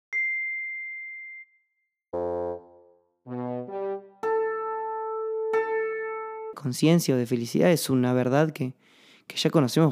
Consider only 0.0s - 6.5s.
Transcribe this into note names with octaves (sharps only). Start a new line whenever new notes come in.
C7
F2
B2
G3
A4
A4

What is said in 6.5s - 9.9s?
conciencia o de felicidad es una verdad que, que ya conocemos